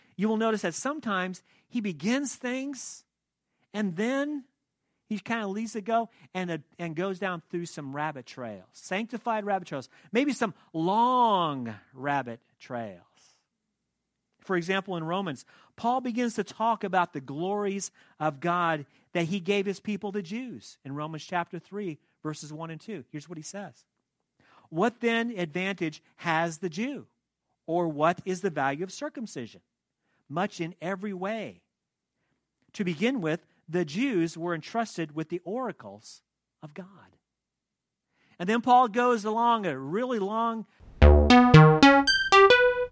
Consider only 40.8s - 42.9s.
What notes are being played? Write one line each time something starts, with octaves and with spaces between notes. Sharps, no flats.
D2
B3
D#3
C#4
G6
G4
B4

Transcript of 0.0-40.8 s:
you will notice that sometimes he begins things and then he kind of leaves it go and, uh, and goes down through some rabbit trails, sanctified rabbit trails, maybe some long rabbit trails. For example, in Romans, Paul begins to talk about the glories of God that he gave his people, the Jews, in Romans chapter 3, verses 1 and 2. Here's what he says What then advantage has the Jew? Or what is the value of circumcision? Much in every way. To begin with, the Jews were entrusted with the oracles of God. And then Paul goes along a really long